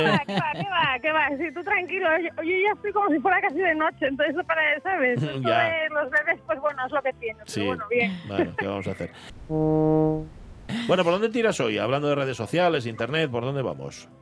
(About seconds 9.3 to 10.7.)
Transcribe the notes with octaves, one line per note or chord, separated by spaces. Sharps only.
D#3